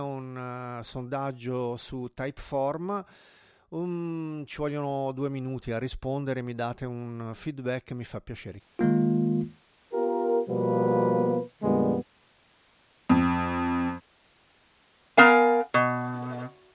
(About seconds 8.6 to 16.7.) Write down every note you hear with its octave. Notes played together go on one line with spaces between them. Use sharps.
D#3 G#3 A#3 F4
B3 F4 G4 A#4
B2 F3 G3 A#3 B3 B4
F2 A#2 D3 G3 G#3 B3
F2
B3 A#4 F5 G#5
B2